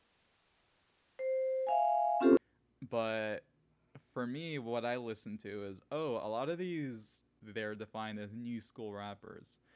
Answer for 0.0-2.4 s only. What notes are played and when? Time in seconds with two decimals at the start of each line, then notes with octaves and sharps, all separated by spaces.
1.19 C5
1.67 E5 F5 G#5
2.20 C4 C#4 F4 G4 A4 C5